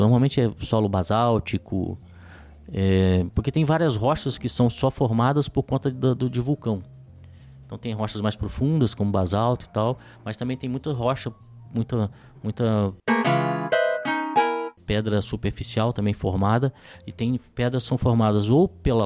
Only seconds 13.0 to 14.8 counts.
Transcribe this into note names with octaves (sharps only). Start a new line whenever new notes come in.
A3 A#3 G#4 B4
C#3 E3 G#3 F4 B4
B4 C5 D#5 E5
C#4 D#4
E4 A#4 G#5